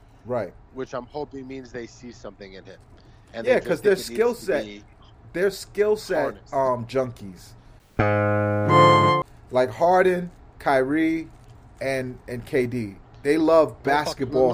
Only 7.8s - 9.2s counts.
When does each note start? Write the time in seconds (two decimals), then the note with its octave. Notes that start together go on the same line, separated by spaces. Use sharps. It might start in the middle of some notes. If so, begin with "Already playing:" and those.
7.99 G#2
8.66 D3 F3 C6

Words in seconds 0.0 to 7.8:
Right. which I'm hoping means they see something in him. And Yeah, because their skill set- be- They're skill set um, junkies,